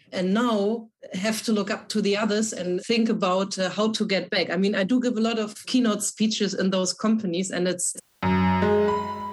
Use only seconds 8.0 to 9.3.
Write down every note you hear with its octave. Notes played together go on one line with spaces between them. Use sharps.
F#2
G#3
B5